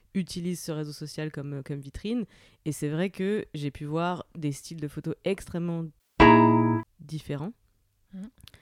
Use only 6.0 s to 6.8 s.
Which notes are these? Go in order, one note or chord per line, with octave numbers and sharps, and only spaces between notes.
A#2 D#4 E4 G#4 A#5